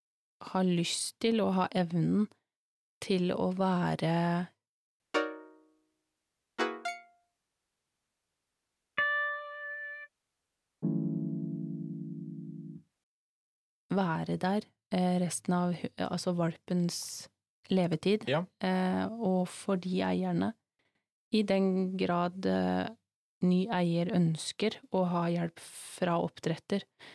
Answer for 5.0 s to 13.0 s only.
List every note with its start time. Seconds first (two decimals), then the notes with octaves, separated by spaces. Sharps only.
5.14 D#4 F#4 A#4 C#5 D5
6.58 A#3 E4 F#4 G#4 B4
6.85 F5 C#7
8.98 D5
10.82 D#3 F3 F#3 A3 C#4 E4